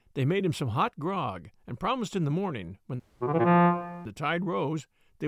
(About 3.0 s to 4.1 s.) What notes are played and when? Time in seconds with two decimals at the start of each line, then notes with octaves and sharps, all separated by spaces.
3.21 B2
3.27 D3
3.33 E3
3.39 A#2
3.45 F3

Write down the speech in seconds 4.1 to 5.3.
the tide rose, they